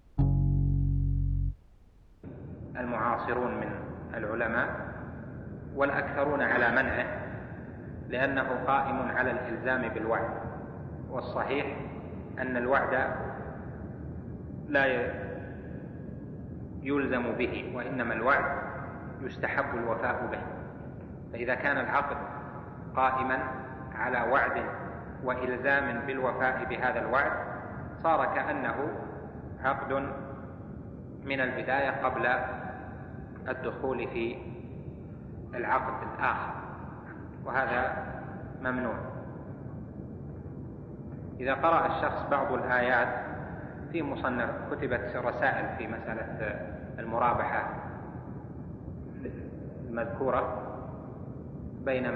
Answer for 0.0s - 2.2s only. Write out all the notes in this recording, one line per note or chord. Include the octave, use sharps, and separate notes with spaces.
F#1 C#3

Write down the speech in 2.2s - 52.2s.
المعاصرون من العلماء والأكثرون على منعه. لأنه قائم على الإلزام بالوعد. والصحيح أن الوعد لا يلزم به وإنما الوعد يستحب الوفاء به. فإذا كان العقد قائما على وعد وإلزام بالوفاء بهذا الوعد صار كأنه عقد من البداية قبل الدخول في العقد الآخر. وهذا ممنوع. إذا قرأ الشخص بعض الآيات في مصنف كتبت رسائل في مسألة المرابحة المذكورة بين